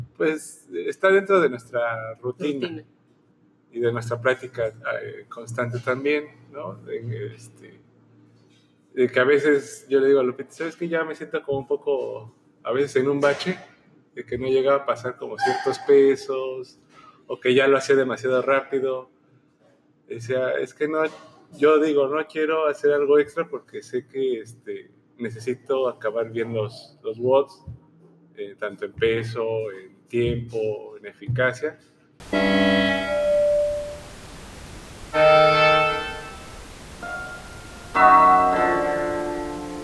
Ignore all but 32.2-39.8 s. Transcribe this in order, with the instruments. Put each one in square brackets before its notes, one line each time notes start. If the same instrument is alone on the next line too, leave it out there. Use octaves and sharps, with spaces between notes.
[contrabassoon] G2 [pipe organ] C#4 E5
[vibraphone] D5
[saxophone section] D#3 [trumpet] A4
[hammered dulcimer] F5
F#2 D#4 F#4 E5
D3 F3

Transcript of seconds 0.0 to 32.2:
Pues está dentro de nuestra rutina, y de nuestra práctica eh, constante también, ¿no? De, este, de que a veces yo le digo a Lupita, ¿sabes que Ya me siento como un poco, a veces en un bache, de que no llegaba a pasar como ciertos pesos, o que ya lo hacía demasiado rápido. Decía, es que no, yo digo, no quiero hacer algo extra porque sé que este, necesito acabar bien los, los watts, eh, tanto en peso, en tiempo, en eficacia.